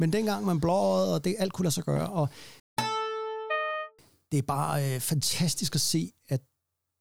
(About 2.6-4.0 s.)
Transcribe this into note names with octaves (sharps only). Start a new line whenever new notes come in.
A4
D#5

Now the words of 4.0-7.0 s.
det er bare øh, fantastisk at se, at